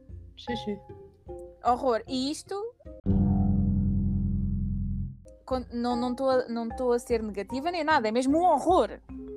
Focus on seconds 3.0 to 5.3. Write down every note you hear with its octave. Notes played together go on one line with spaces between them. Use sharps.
F1 G2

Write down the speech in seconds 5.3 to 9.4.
não não estou a, não a ser negativa nem nada, é mesmo um horror.